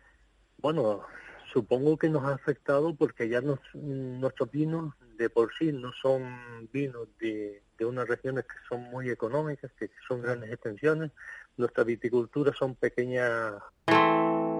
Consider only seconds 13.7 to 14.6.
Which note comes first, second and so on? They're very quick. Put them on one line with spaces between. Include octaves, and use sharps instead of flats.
E3 A3 C4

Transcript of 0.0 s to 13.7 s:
Bueno, supongo que nos ha afectado porque ya nos, nuestros vinos de por sí no son vinos de, de unas regiones que son muy económicas, que son grandes extensiones. Nuestra viticultura son pequeñas